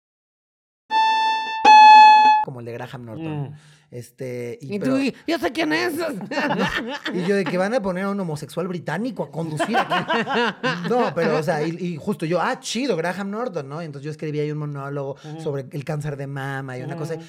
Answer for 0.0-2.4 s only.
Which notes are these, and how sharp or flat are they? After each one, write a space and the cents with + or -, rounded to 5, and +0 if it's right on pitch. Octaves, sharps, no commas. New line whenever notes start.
A5 +10
A5 -45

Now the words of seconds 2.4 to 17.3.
como el de Graham Norton. Mm. Este, y, Y pero- tú, yo sé quién es. y yo de que van a poner a un homosexual británico a conducir aquí. No, pero, o sea, y, y justo yo, ah, chido, Graham Norton, ¿no? Y entonces yo escribí ahí un monólogo sobre el cáncer de mama y una cosa.